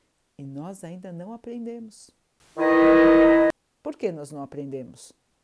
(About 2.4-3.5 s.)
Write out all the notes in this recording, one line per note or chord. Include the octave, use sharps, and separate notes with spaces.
D#3 E4 B4 D#5